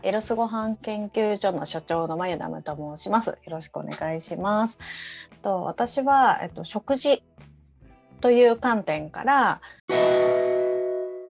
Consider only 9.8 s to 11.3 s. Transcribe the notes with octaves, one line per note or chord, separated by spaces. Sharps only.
F#4 B4 D#5 E5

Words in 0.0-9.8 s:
エロスごはん研究所の所長のまゆだむと申します。よろしくお願いします。と私は、えっと、食事という観点から